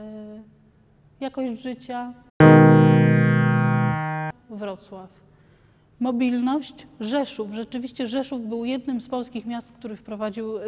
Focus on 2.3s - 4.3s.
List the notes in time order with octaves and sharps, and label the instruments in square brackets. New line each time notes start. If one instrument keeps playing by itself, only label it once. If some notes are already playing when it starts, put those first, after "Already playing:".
[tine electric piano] B2 G#3 B4 [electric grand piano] D#3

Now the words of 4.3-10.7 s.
Wrocław. Mobilność, Rzeszów. Rzeczywiście Rzeszów był jednym z polskich miast, który wprowadził